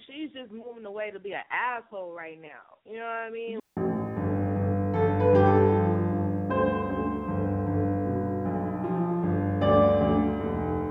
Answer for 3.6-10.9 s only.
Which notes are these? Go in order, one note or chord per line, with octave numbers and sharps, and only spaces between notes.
A1
G1
G1
G1 A4
B4
G1 G4
A4
F3
G1
D2 C5
D2
G1
G1
B2
B1
F3
G1
D2 D5
D2
F1